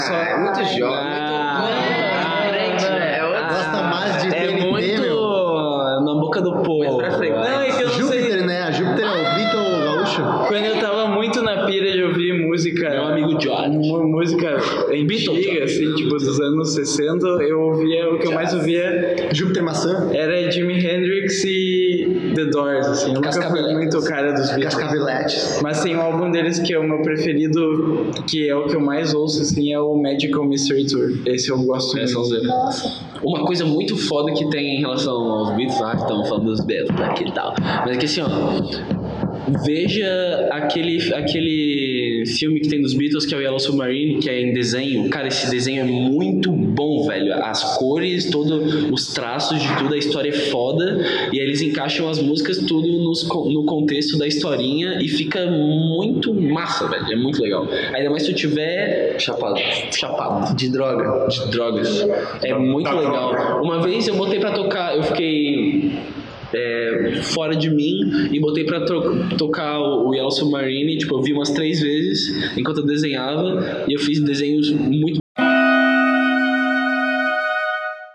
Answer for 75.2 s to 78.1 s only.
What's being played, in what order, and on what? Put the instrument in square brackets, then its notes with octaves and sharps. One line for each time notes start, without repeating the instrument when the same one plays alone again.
[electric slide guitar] C4 E4 [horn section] D#5 [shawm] F#5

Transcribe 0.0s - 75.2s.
só. é muito jovem, Ah, frente, né? É Gosta mais de É muito na boca do povo. Não, é que eu não sei. Júpiter, né? A Júpiter é o Beatle gaúcho. Quando eu tava na pira de ouvir música. Meu amigo George. Música antiga, assim, tipo dos anos 60, eu ouvia. O que eu mais ouvia Júpiter maçã. era Jimi Hendrix e The Doors, assim. Eu nunca fui muito cara dos Beatles. Cascaveletes. Mas tem um álbum deles que é o meu preferido, que é o que eu mais ouço, assim, é o Magical Mystery Tour. Esse eu gosto É, muito. Nossa. Uma coisa muito foda que tem em relação aos Beatles, ah, que estamos falando dos Beatles aqui e tal. Mas é que assim, ó. Veja aquele, aquele filme que tem dos Beatles, que é o Yellow Submarine, que é em desenho. Cara, esse desenho é muito bom, velho. As cores, todos os traços de tudo, a história é foda. E aí eles encaixam as músicas tudo nos no contexto da historinha e fica muito massa, velho. É muito legal. Ainda mais se tu tiver Chapado. chapado De droga. de drogas. É muito legal. Uma vez eu botei pra tocar, eu fiquei é, fora de mim e botei pra tocar o Yellow Submarine. Tipo, eu vi umas três vezes enquanto eu desenhava e eu fiz desenhos muito